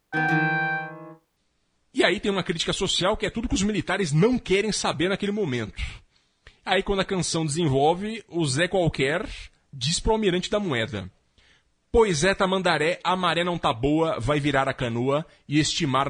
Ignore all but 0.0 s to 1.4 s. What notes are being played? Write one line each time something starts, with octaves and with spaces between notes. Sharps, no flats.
D#3 B3 G5
D#3 E3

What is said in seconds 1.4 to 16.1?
E aí tem uma crítica social que é tudo que os militares não querem saber naquele momento. Aí quando a canção desenvolve, o Zé Qualquer diz pro almirante da moeda. Pois é, Tamandaré, a maré não tá boa, vai virar a canoa, e este mar